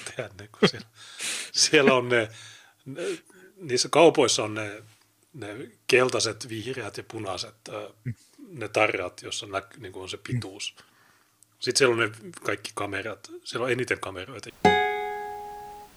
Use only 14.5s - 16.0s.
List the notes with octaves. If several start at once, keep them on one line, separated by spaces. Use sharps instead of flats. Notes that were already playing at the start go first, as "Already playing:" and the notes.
G#4 F#5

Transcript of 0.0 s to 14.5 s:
tehdä ne, kun siellä, siellä on ne, ne, niissä kaupoissa on ne, ne keltaiset, vihreät ja punaiset, ne tarrat, jossa näkyy, niin on se pituus. Sitten siellä on ne kaikki kamerat, siellä on eniten kameroita